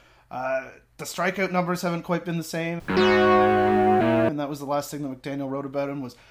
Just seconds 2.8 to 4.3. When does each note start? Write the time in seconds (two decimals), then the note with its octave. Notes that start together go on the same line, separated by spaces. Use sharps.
2.90 F#2
2.97 G#2 F#4
4.00 A#2 E4